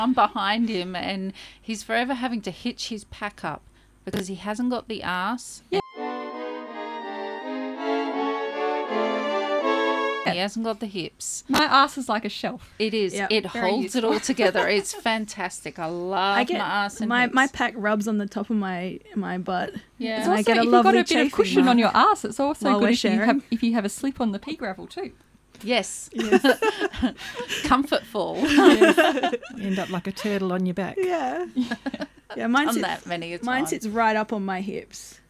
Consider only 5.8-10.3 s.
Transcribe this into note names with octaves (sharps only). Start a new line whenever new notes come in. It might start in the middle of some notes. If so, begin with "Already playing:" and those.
Already playing: C6
B3 D4 F#4 A4
B3 D#4 G#4
A#3 D#4 G#4 A#5
A3 D4 G4
C4 D#4 G#4
C#4 E4 A4 F5
A3 C#4 F#4 A4 C#5
D4 F#4 A4
A3 C4 F4 G#4 D5
D4 G4
C4 E4 A4 C#5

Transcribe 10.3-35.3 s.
and he hasn't got the hips. My ass is like a shelf. It is. Yep. it Very holds it all together. It's fantastic. I love I get my ass and my hips. my pack rubs on the top of my my butt. yeah. It's And I get a if you've got lovely a bit of chafing cushion on your ass, it's also while good we're if you have if you have a slip on the pea gravel too. yes. Comfort fall. End up like a turtle on your back. Yeah. Yeah, mine sits, that many a time. mine sits right up on my hips.